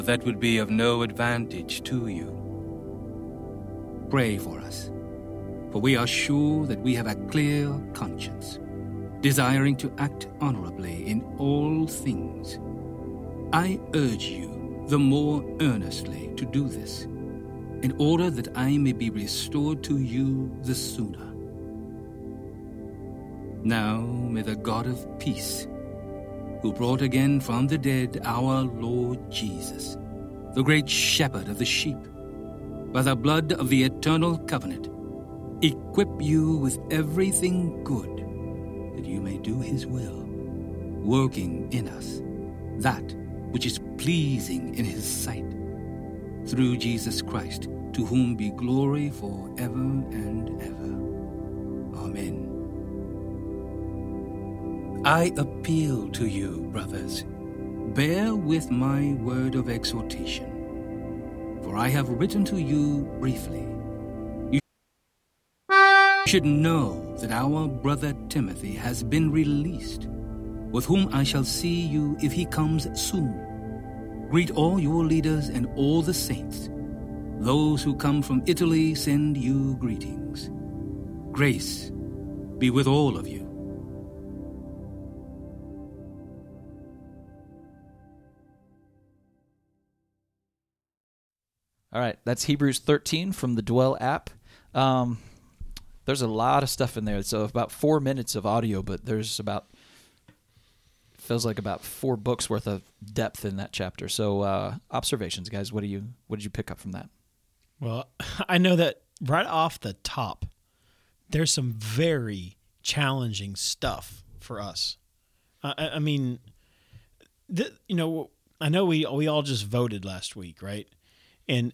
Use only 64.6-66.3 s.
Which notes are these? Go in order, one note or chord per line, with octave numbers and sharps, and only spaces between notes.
G4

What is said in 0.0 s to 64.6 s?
that would be of no advantage to you. Pray for us, for we are sure that we have a clear conscience, desiring to act honorably in all things. I urge you the more earnestly to do this, in order that I may be restored to you the sooner. Now may the God of peace, who brought again from the dead our Lord Jesus, the great shepherd of the sheep, by the blood of the eternal covenant, equip you with everything good, that you may do his will, working in us that which is pleasing in his sight, through Jesus Christ, to whom be glory for ever and ever. Amen. I appeal to you, brothers, bear with my word of exhortation. For I have written to you briefly. You